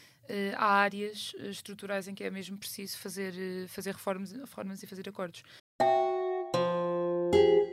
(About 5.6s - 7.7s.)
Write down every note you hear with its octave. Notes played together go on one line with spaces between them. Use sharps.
F#4 E5 G5
F3
G4 G#4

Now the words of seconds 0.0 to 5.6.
uh, há áreas estruturais em que é mesmo preciso fazer, fazer reformas, reformas e fazer acordos,